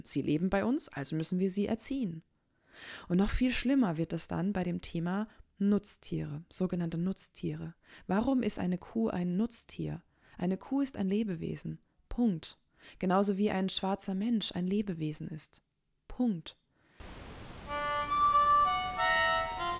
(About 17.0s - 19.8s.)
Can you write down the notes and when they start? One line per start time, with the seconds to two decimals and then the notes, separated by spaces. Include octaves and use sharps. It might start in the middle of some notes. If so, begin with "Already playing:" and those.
17.68 D4
18.10 D6
18.32 D5
18.66 F#5
18.99 E5 F#5 A#5
19.59 F4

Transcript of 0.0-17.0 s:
Sie leben bei uns, also müssen wir sie erziehen. Und noch viel schlimmer wird es dann bei dem Thema Nutztiere, sogenannte Nutztiere. Warum ist eine Kuh ein Nutztier? Eine Kuh ist ein Lebewesen. Punkt. Genauso wie ein schwarzer Mensch ein Lebewesen ist. Punkt.